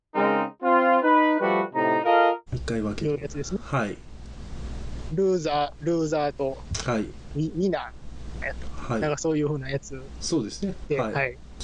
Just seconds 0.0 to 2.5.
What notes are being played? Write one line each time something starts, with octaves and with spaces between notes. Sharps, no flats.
C#3 G#3 C4 D#4 A#4
C4 F4
D#4 B4
F3 G3 A3 F#4 B4
A2 C3 D#4 A#5
F4 A4 A#4 D#5 F5